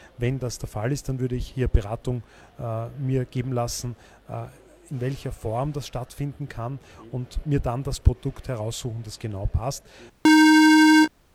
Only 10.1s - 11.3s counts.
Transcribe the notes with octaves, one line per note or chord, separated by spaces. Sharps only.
D#4 G6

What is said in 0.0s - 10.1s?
Wenn das der Fall ist, dann würde ich hier Beratung mir geben lassen, in welcher Form das stattfinden kann und mir dann das Produkt heraussuchen, das genau passt.